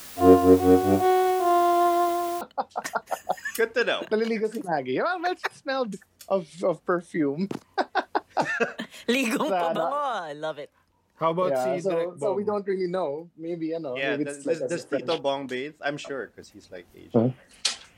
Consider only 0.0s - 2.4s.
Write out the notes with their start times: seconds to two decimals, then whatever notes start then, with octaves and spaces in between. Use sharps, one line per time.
0.18 F#2 F4
0.39 F#2
0.59 F#2 F#4
0.80 G2
1.00 F#4
1.42 F4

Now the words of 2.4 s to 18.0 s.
good to know. naliligo si Maggie well it smelled of, of perfume Ligong Nah, pabango. I love it. How about yeah, si so, Direk so we don't really know maybe you know Yeah, maybe does, like does, a does Tito Bong bathe? I'm sure because he's like Asian.